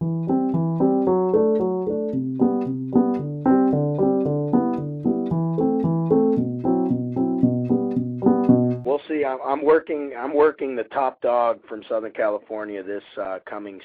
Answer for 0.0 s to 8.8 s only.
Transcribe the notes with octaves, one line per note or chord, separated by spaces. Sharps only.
E3
G3 C4
E3
G3 C4
F#3
A3 D4
F#3
A3 D4
C3
G3 B3
C3
G3 B3
D3
G3 C4
D3
G3 C4
D3
G3 B3 E4
D3
G3 B3 E4
E3
A3 C4
E3
A3 C4
B2
F#3 C4 E4
B2
F#3 C4 E4
B2
G3 B3
B2
G3 B3
B2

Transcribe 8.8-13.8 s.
we'll see. I'm, I'm working. I'm working the top dog from Southern California this uh, coming